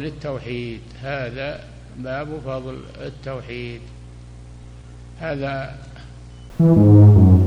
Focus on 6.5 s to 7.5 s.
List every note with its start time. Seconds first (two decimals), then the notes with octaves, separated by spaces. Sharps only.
6.59 E3
6.76 G#2
7.16 F#2